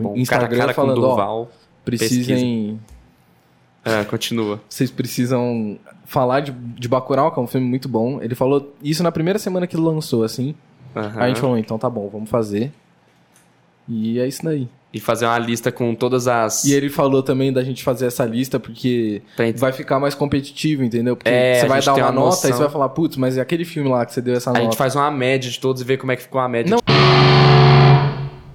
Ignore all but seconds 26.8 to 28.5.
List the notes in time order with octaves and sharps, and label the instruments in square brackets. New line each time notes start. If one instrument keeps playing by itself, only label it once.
[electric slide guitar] C#3 F#4 A4